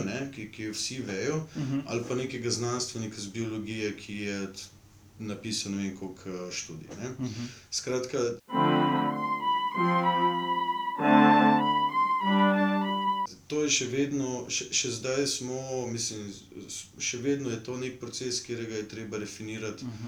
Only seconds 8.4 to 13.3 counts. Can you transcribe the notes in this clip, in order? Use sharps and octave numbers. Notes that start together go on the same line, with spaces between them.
D3 F3 A3 C4 B5
C6
B5
F3 C4 C6
B5
D3 A3 C4 A5
B5
C6
G3 D4 B5
A5
B5